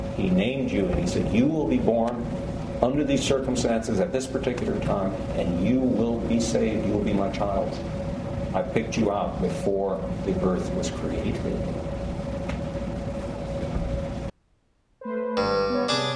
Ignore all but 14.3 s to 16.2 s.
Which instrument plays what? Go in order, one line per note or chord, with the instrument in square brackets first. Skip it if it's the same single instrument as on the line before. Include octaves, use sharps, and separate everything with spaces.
[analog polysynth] A3 B4 C5
[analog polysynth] G#1 [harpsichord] G2
[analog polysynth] B3 C#5
[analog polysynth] C3 [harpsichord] D4 G#4 D6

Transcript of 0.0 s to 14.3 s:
He named you and He said, You will be born under these circumstances at this particular time, and you will be saved. You will be my child. I picked you out before the earth was created.